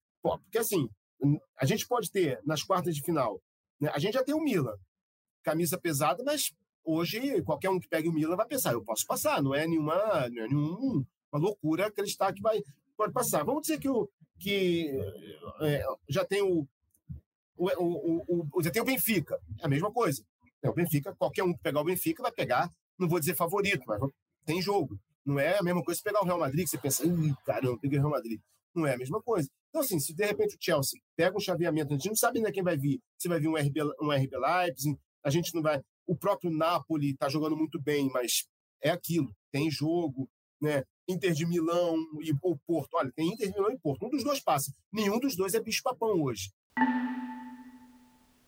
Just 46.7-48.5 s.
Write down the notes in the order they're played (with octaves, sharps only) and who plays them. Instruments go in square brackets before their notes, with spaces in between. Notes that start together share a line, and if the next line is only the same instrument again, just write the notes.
[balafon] B3 C4